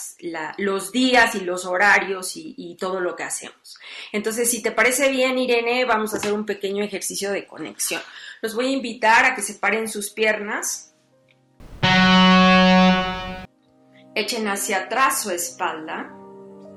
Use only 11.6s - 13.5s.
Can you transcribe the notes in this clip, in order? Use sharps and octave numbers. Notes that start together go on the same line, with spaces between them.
F#3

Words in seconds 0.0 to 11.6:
los días y los horarios y, y todo lo que hacemos. Entonces, si te parece bien, Irene, vamos a hacer un pequeño ejercicio de conexión. Los voy a invitar a que separen sus piernas